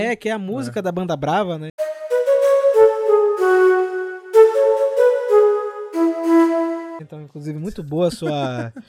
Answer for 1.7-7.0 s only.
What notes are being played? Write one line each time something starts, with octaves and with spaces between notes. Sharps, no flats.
D#5
B4
C#5
C#5
A4
G#4
F#4
A4
C#5
C#5
B4
G#4
E4
E4